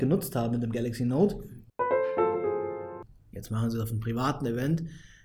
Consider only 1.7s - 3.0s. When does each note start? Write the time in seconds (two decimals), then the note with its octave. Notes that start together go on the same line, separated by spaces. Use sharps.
1.79 B4
1.91 A4 C5
2.17 F4 A4
2.33 A4
2.44 G#4